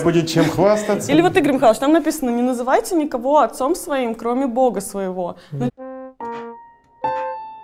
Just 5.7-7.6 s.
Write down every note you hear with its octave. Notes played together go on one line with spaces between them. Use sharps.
C4
A#3 A#5
C5 A5